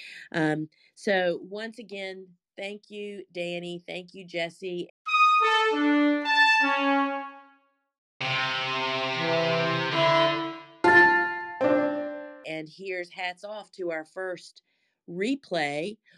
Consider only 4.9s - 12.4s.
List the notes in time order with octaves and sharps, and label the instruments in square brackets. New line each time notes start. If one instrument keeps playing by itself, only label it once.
[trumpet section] D#6
A4
D4
A5
C#4
[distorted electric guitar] C3
[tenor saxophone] E3
[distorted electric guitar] D3 [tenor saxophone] E4
[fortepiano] F4 [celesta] A5 A6
[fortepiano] C4 D4